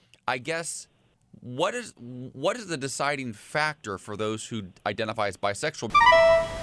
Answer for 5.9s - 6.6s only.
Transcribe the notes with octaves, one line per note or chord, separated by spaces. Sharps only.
D6
A#5
B5
E5